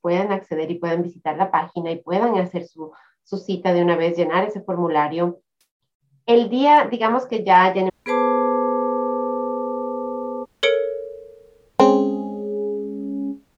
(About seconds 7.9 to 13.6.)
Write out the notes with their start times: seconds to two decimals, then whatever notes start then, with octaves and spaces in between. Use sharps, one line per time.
8.06 B3 G#4 B4 C5 A5 D6
10.63 A4 A#4 C#5 C#7 D7
11.80 G#3 C4 C#4 G#4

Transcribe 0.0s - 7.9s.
puedan acceder y puedan visitar la página y puedan hacer su, su cita de una vez, llenar ese formulario. El día, digamos que ya llené